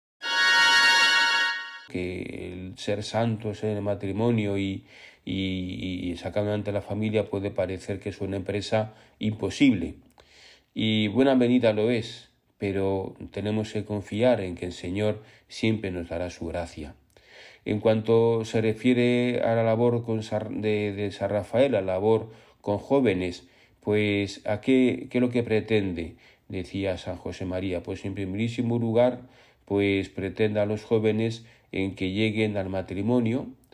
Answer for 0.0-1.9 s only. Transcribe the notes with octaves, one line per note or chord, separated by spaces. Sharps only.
A#5 C#6 F6 F#6 G#6 A#6